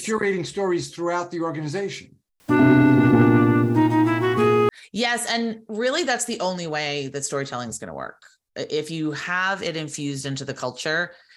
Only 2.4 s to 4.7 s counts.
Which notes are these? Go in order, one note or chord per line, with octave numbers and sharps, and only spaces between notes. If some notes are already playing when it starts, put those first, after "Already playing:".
B2 D4
C3
B2
C3
A#2
B2
A#2
D#4
D#4
E4
F#4
A#2 G#4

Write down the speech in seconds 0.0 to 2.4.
curating stories throughout the organization.